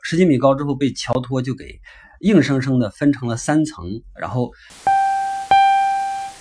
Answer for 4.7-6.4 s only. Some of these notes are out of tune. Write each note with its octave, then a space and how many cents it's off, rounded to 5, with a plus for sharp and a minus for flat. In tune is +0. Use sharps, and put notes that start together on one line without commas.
G5 -5
G5 +0